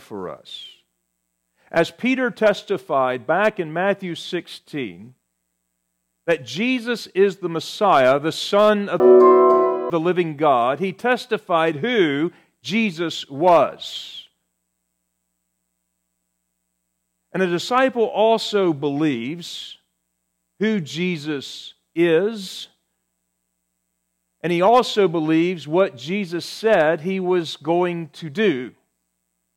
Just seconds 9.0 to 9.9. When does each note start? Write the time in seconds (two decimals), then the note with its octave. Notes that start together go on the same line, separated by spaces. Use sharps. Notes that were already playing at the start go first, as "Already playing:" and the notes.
Already playing: F#3 B3 D5 E5
9.20 E4 C5
9.50 E4 B4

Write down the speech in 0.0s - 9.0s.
for us. As Peter testified back in Matthew 16, that Jesus is the Messiah, the Son of